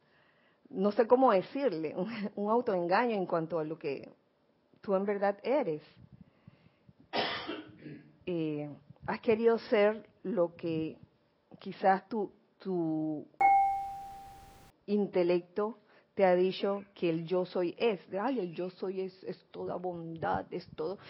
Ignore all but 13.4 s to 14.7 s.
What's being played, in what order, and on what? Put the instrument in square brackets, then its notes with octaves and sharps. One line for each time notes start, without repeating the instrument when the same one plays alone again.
[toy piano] G5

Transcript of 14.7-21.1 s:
intelecto te ha dicho que el yo soy es, ay, el yo soy es, es toda bondad, es todo.